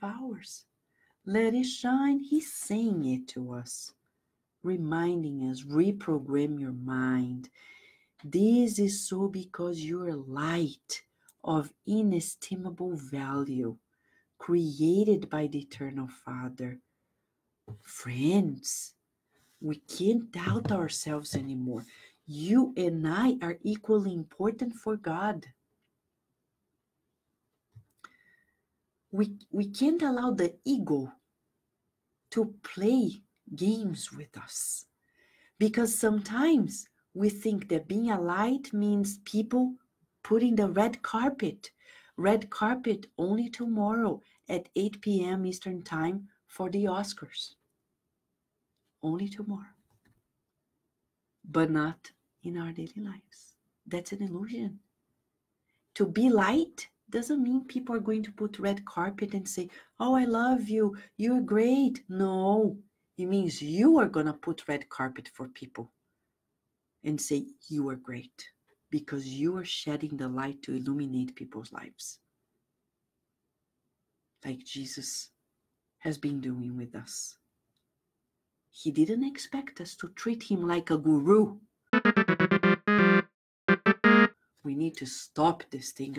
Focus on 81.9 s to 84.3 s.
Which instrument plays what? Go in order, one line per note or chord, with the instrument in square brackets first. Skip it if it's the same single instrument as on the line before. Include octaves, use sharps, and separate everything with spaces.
[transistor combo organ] A3 B3
G#3 A#3
G3 A3
E3 F#3
E3 F#3
F3 G3
F3 G3
G#3
F3 G3
F3 G3
G3 A3
G#3 A#3